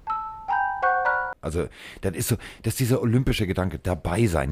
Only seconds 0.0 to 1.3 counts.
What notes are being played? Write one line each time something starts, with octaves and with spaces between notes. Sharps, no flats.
A5 E6
G5 G#5 A#5 B5 G6
C5 F#5 C#6 F#6 G6
D5 A#5 B5 C#6 F6 F#6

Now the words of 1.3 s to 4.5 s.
Also das ist so, das ist dieser olympische Gedanke, dabei sein.